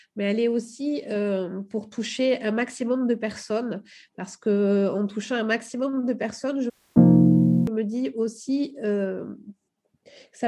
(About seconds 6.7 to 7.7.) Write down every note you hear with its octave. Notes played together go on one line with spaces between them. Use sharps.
C3 F3 A#3 D#4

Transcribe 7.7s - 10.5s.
me dis aussi euh, ça